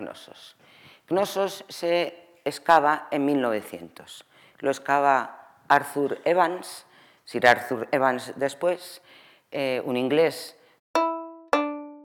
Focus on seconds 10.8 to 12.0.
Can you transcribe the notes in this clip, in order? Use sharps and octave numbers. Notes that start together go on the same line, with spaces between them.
E4
D4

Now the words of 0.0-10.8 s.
Cnosos. Cnosos se excava en 1900 lo excava Arthur Evans, Sir Arthur Evans después, eh, un inglés